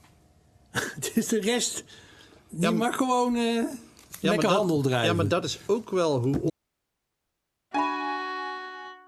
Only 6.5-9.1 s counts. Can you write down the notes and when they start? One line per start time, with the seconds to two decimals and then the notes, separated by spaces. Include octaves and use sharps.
7.74 D4 F#4 E5 G#5 B5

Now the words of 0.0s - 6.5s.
Het is de rest. Die Ja, maar- mag gewoon eh, lekker dat, handel drijven. Ja, maar dat is ook wel hoe ons...